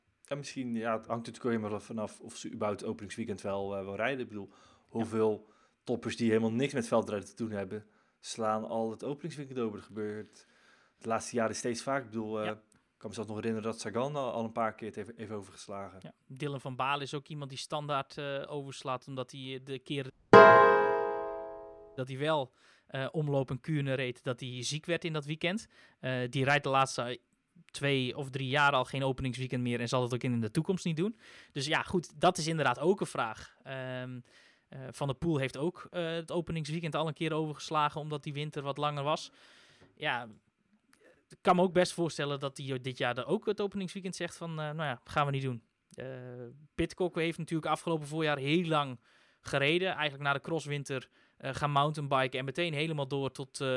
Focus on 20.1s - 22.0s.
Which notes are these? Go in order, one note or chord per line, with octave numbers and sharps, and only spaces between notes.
E4 G#4 A#4 C5